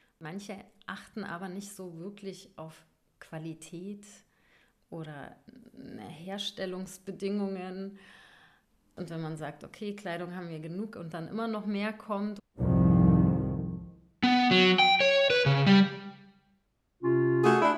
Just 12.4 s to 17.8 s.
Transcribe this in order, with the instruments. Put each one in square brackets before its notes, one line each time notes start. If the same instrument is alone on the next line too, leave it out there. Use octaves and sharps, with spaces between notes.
[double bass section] C2 F2 G#2 D#3 F3
[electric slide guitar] B3
F#3
G5
C#5
B4
C#3
G3
[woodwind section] C3 C#4 F4
[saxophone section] A3 F#4 G#4
D4 E4